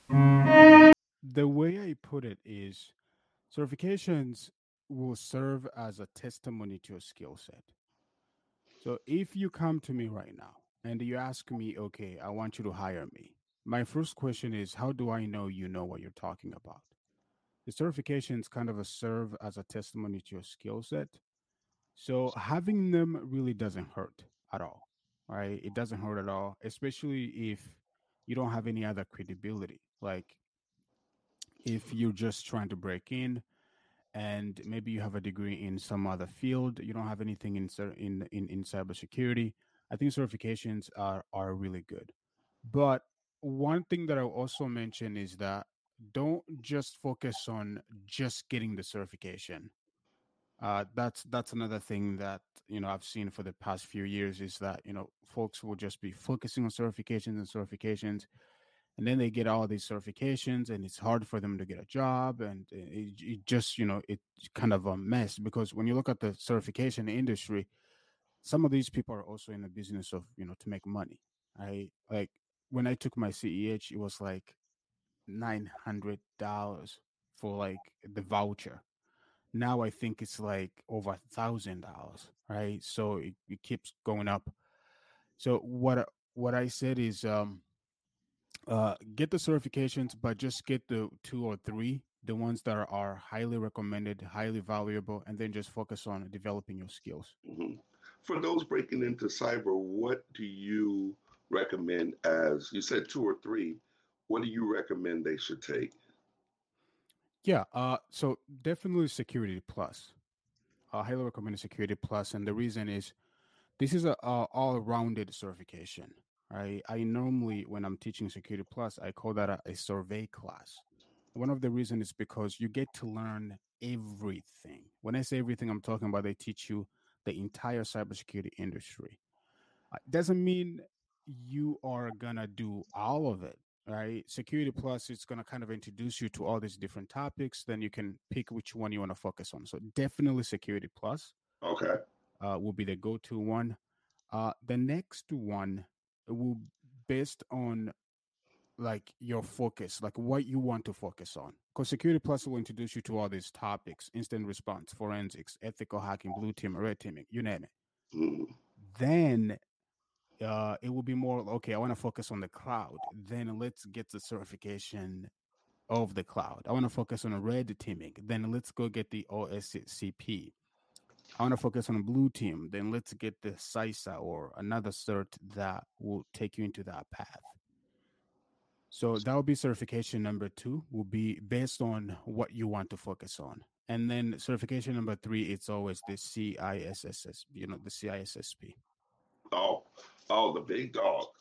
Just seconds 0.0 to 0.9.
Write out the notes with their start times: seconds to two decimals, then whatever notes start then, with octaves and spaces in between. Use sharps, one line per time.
0.12 C#3
0.48 D#4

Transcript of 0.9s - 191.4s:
the way I put it is certifications will serve as a testimony to your skill set. So if you come to me right now and you ask me, okay, I want you to hire me, my first question is, how do I know you know what you're talking about? The certifications kind of serve as a testimony to your skill set. So having them really doesn't hurt at all, right? It doesn't hurt at all, especially if you don't have any other credibility. Like if you're just trying to break in and maybe you have a degree in some other field, you don't have anything in in in, in cybersecurity. I think certifications are are really good. But one thing that I also mention is that don't just focus on just getting the certification. Uh, that's that's another thing that you know I've seen for the past few years is that you know folks will just be focusing on certifications and certifications, and then they get all these certifications, and it's hard for them to get a job, and it, it just you know it's kind of a mess because when you look at the certification industry, some of these people are also in the business of you know to make money. I like when I took my CEH, it was like nine hundred dollars for like the voucher. Now I think it's like over a thousand dollars, right? So it, it keeps going up. So what what I said is um uh get the certifications, but just get the two or three, the ones that are, highly recommended, highly valuable, and then just focus on developing your skills. Mhm. For those breaking into cyber, what do you recommend as you said two or three? What do you recommend they should take? Yeah, uh so definitely security plus. I highly recommend security plus, and the reason is this is a, a all-rounded certification right? I normally when i'm teaching security plus i call that a, a survey class. One of the reasons is because you get to learn everything. When i say everything i'm talking about they teach you the entire cybersecurity industry. Uh, doesn't mean you are gonna do all of it right security plus is gonna kind of introduce you to all these different topics then you can pick which one you want to focus on so definitely security plus Okay. uh, will be the go-to one. Uh, the next one will based on like your focus, like what you want to focus on. Because Security Plus will introduce you to all these topics: instant response, forensics, ethical hacking, blue team, red teaming, you name it. Mhm. Then uh, it will be more okay. I want to focus on the cloud. Then let's get the certification of the cloud. I want to focus on a red teaming. Then let's go get the OSCP. I want to focus on a blue team. Then let's get the CySA or another cert that will take you into that path. So that will be certification number two. Will be based on what you want to focus on, and then certification number three. It's always the CISSP. You know the CISSP, Oh, oh, the big dog.